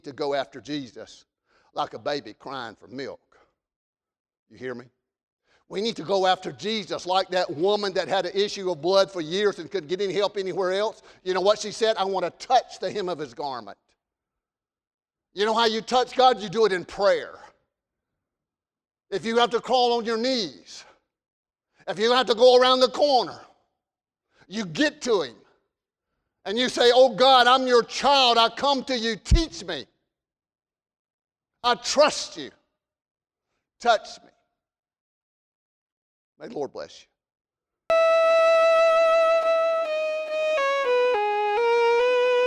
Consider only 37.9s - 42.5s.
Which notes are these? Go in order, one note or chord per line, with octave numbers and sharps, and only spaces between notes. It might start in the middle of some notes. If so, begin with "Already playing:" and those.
Already playing: E5
E5
D#5
D#5
C#5
B4
G#4
A#4
B4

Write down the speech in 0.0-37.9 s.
to go after Jesus like a baby crying for milk. You hear me? We need to go after Jesus like that woman that had an issue of blood for years and couldn't get any help anywhere else. You know what she said? I want to touch the hem of his garment. You know how you touch God? You do it in prayer. If you have to crawl on your knees, if you have to go around the corner, you get to him and you say, Oh God, I'm your child. I come to you. Teach me. I trust you. Touch me. May the Lord bless you.